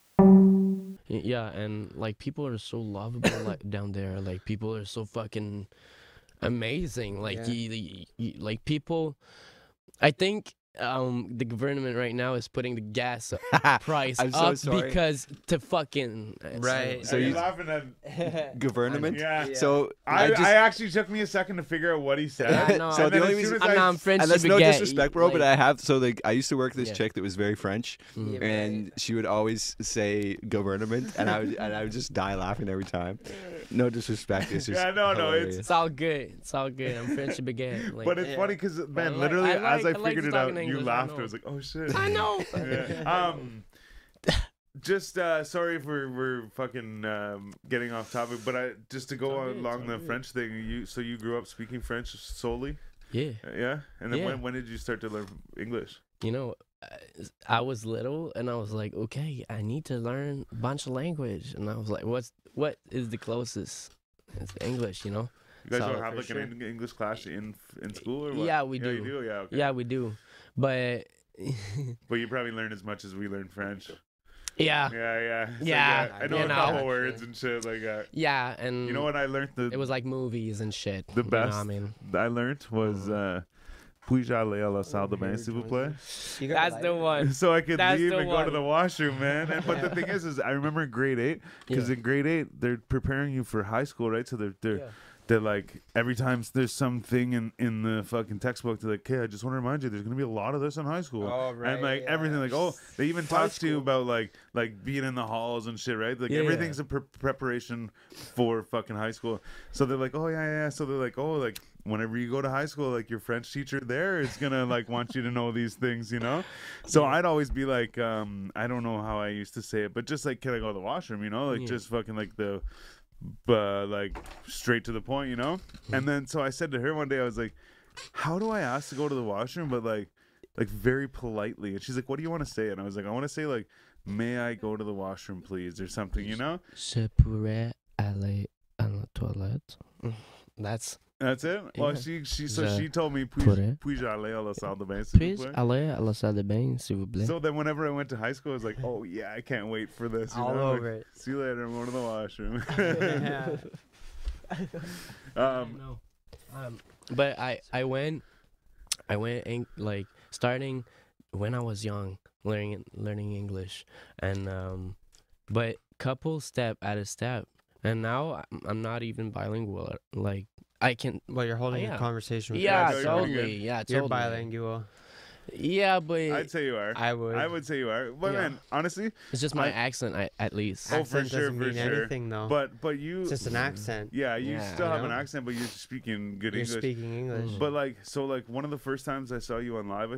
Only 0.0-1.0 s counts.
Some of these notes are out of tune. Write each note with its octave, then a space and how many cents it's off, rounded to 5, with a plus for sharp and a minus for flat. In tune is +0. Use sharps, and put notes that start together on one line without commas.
G3 -35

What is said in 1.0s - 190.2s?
Y- yeah, and like people are so lovable like down there. Like people are so fucking amazing. Like Yeah. you, you- you- like people. I think um the government right now is putting the gas price I'm so up sorry. because to fucking Right. So So you you- laughing at? Government. Yeah. Yeah. So I, I just I actually took me a second to figure out what he said. Yeah, I know. So And the only reason- soon as I'm I- not French. and that's no disrespect, bro, but I have so like I used to work this Yeah. chick that was very French, Mm. Yeah, and she would always say government, and I would and I would just die laughing every time. No disrespect, it's just Yeah, no, no, it's- It's all good. It's all good. I'm French to baguette. Like, But it's Yeah. funny because man, literally as I I figured it out, you English, I laughed. I, know. was like, oh shit. I know. Yeah. Um, just uh, sorry if we're we're fucking um, getting off topic, but I just to go all good, it's along the. French thing. You so you grew up speaking French solely, yeah. Uh, yeah? And then Yeah. when when did you start to learn English? you know, I- I was little and I was like, okay, I need to learn a bunch of language, and I was like, what's what is the closest? It's English, you know. You guys So- don't have like sure. an English class in in school or what? Yeah, we Yeah, do. you do. Yeah, okay. Yeah, we do, but But you probably learn as much as we learn French. yeah, Yeah, yeah. It's like, Yeah, uh, I know you a know. couple words and shit like that. yeah, and You know what I learned? The It was like movies and shit. The you know best I mean, I learned was uh, Puis-je aller à la salle de bain, s'il vous plaît? That's the one. so I could That's leave the and go to the washroom, man. And, but the thing is, is I remember in grade eight because Yeah. in grade eight they're preparing you for high school, right? So they're they're Yeah. They're like every time there's something in in the fucking textbook, they're like, "Okay, I just want to remind you, there's gonna be a lot of this in high school." Oh, right, and like yeah. everything, like oh, they even High talk to you about like like being in the halls and shit, right? Like Yeah, everything's yeah. a pre- preparation for fucking high school. So they're like, oh yeah, yeah. So they're like, oh, like whenever you go to high school, like your French teacher there is gonna like want you to know these things, you know. So I'd always be like, um, I don't know how I used to say it, but just like, can I go to the washroom? You know, like just fucking like the, uh, like straight to the point, you know. And then so I said to her one day, I was like, how do I ask to go to the washroom, but like, like very politely? And she's like, what do you want to say? And I was like, I want to say like, may I go to the washroom, please, or something, you know. Je pourrais aller à la toilette. That's That's it. Well, Yeah. she she so Je she told me puis pourrais. puis aller à la salle de bain, s'il vous Puis plaît?" aller à la salle de bain, s'il vous plaît. So then, whenever I went to high school, I was like, "Oh yeah, I can't wait for this." You All know? over Like, it. See you later. I'm going to the washroom. Yeah. um, no. Um, but I I went I went in, like starting when I was young learning learning English and um but couple step at a step and now I'm, I'm not even bilingual like I can Well, you're holding yeah. a conversation with yeah so us. you're totally yeah You're bilingual. yeah but I'd say you are. I would. I would say you are. But Yeah. man, honestly, it's just my I- accent I, at least Oh, for Accent sure, doesn't for mean sure. anything though. but but you, it's just an accent. yeah, you Yeah, still you have an accent, but you're speaking good You're English. speaking English. Mm. But like, so like one of the first times I saw you on live, I